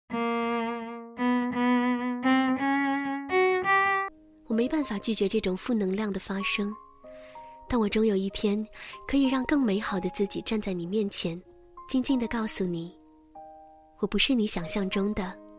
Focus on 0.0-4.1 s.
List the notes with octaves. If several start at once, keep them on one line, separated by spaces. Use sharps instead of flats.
A#3
B3
B3
C4
C#4
F#4
G4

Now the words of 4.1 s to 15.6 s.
我没办法拒绝这种负能量的发生，但我终有一天可以让更美好的自己站在你面前，静静地告诉你：我不是你想象中的